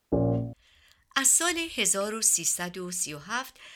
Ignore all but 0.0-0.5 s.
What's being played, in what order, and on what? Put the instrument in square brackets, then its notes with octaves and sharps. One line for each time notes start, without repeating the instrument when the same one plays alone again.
[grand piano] A#1 A#2 A#3 C#4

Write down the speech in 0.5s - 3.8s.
از سال 1337